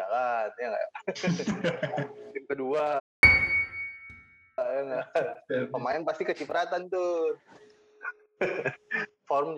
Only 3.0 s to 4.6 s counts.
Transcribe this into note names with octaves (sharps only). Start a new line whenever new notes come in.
C#7